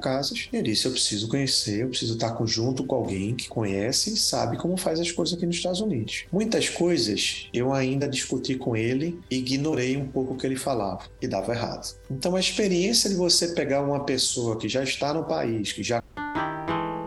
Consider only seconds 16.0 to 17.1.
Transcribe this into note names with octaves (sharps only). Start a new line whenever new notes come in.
D4
D#3 E4 G4 D5
E3 G#3 A3